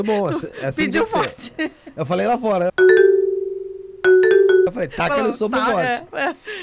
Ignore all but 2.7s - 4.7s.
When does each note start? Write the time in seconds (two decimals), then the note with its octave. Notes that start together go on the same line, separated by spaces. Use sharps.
2.78 F#4
2.89 A4
2.97 G4
4.04 F#4
4.23 A4
4.31 G4
4.49 F#4